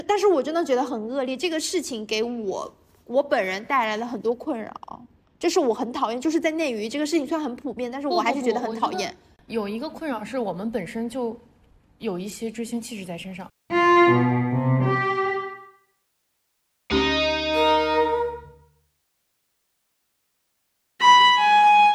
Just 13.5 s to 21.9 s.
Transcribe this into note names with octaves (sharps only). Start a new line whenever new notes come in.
F4
B2
C3
G4
D2 C#4 D#4 G4
A#4
B5
G#5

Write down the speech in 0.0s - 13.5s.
但是我真的觉得很恶劣，这个事情给我我本人带来了很多困扰，这是我很讨厌。就是在内娱这个事情虽然很普遍，但是我还是觉得很讨厌。有一个困扰是我们本身就。有一些追星气质在身上。